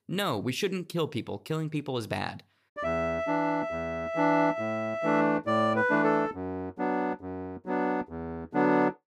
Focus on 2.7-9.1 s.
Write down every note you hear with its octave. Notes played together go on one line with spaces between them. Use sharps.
D5
E2 E5
E3 D4
E2
E3 D4
A2
E3 A3 D4
A2 D5
B4
E3 A3 D4
A4
F#2
F#3 B3 D4
F#2
F#3 B3 D4
E2
D3 F#3 B3 D4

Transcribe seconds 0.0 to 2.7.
No, we shouldn't kill people. Killing people is bad.